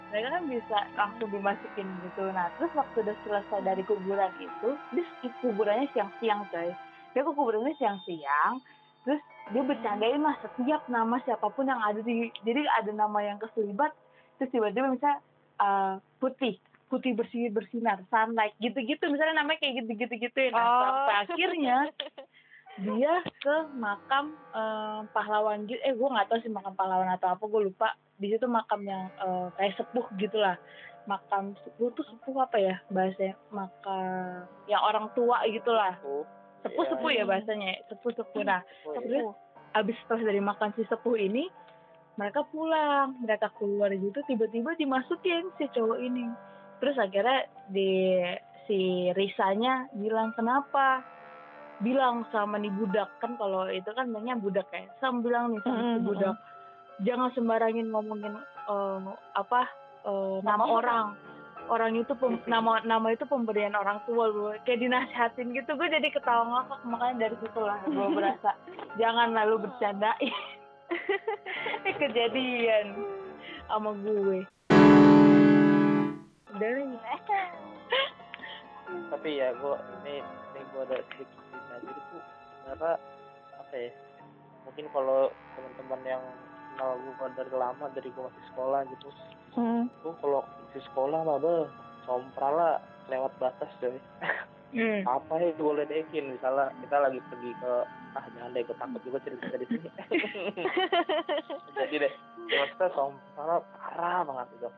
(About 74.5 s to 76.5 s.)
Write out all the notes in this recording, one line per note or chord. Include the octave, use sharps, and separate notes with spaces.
D3 E3 G#3 D4 E4 F#4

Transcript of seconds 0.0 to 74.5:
Mereka kan bisa langsung dimasukin gitu. Nah terus waktu udah selesai dari kuburan itu dia kuburannya siang-siang coy dia ke kuburannya siang-siang terus dia bercandain lah setiap nama siapa pun yang ada di jadi ada nama yang keselibat terus tiba-tiba misalnya eh, putih putih bersih bersinar sunlight gitu-gitu. Misalnya namanya kayak gitu-gitu gitu nah Oh. sampai akhirnya dia ke makam eh, pahlawan gitu eh gue nggak tahu sih makam pahlawan atau apa gue lupa. Di situ makam yang eh, kayak sepuh gitulah. Makam sepuh tuh sepuh apa ya bahasanya? Makam yang orang tua gitulah. Sepuh. Iya. sepuh ya bahasanya sepuh sepuh. nah terus abis setelah dari makan si sepuh ini mereka pulang mereka keluar gitu tiba-tiba dimasukin si cowok ini. Terus akhirnya di si Risanya bilang kenapa bilang sama nih budak kan kalau itu kan namanya budak ya. Sam bilang nih sama si Mm-mm. budak jangan sembarangin ngomongin eh, apa eh, nama Nama orang. Orang itu pem- nama nama itu pemberian orang tua gue kayak dinasihatin gitu gue jadi ketawa ngakak makanya dari situ lah gue berasa jangan lalu bercandain. Ini kejadian sama gue.